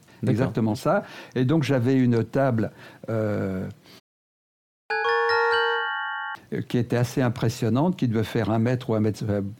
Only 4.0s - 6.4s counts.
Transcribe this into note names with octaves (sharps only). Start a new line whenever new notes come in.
A4 G#5 F#6 G#6
A#4 C#6 A6
A5 F6 A#6
F6 G6 F#7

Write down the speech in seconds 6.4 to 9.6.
qui était assez impressionnante, qui devait faire un mètre ou un mètre, euh,